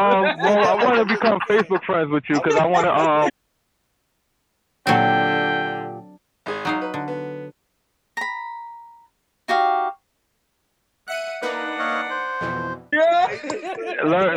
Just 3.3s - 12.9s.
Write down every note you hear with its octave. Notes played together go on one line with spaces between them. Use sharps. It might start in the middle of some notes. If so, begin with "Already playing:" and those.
A#2 D3 F#3 C4 G4 G5
G#1 G#4
F#3 D#4 F5
B4
D3
B3
A#5 B5
D#4 F#4 G4 F5
E5 F#5 F#6 C#7 D#7
A#3 D4 D#4 B4 F#5
C#5 D#5 F5
C5
F2 B2 E3